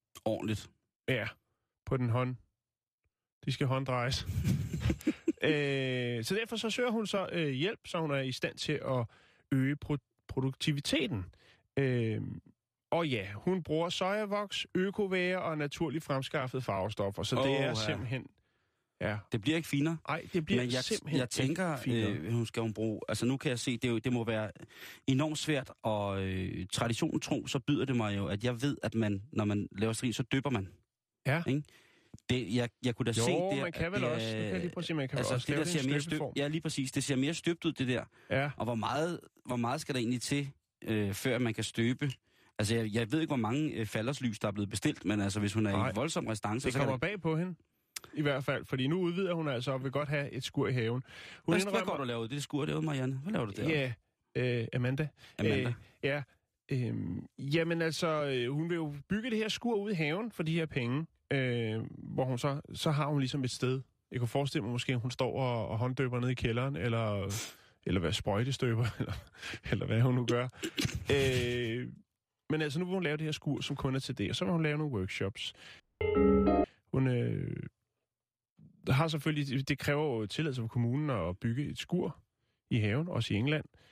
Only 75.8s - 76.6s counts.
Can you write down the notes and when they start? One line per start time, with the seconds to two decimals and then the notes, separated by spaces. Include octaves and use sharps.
76.01 F2 G#4 A4 C7
76.15 C#2 G3 C#4 G#4 E6
76.46 D4 D#4 F#4 B4 D#5 F5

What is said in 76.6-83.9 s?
Hun øh, har selvfølgelig, det kræver jo tilladelse fra kommunen at bygge et skur i haven, også i England.